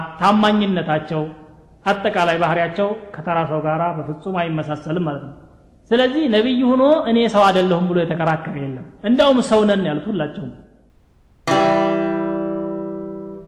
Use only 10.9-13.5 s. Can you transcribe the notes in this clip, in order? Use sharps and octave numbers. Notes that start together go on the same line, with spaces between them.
E3 G3